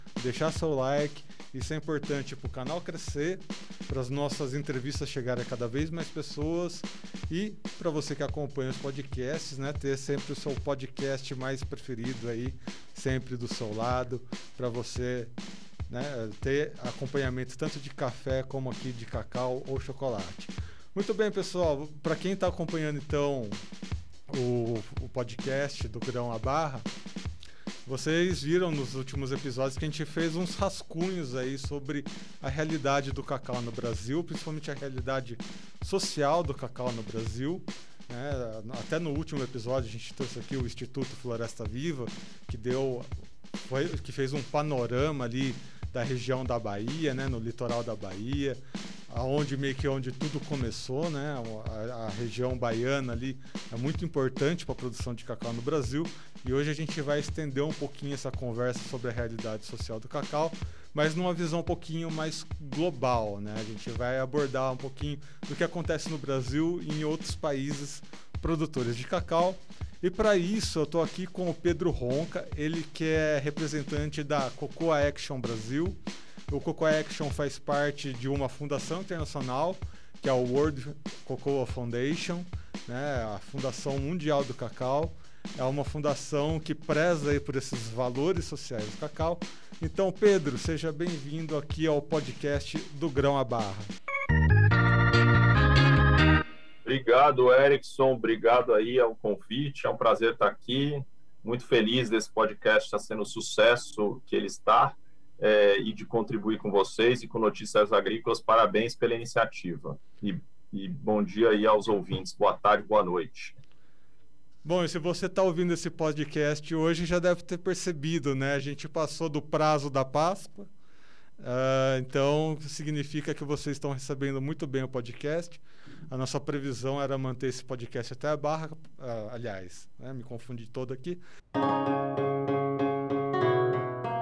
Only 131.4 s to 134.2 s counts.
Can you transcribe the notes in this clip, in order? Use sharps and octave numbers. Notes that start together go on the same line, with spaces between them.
C#3 D#4
C#4
D#4
C#3
C#3
C#3
C#3
C#3
F#4
B2 E4
B2
A#3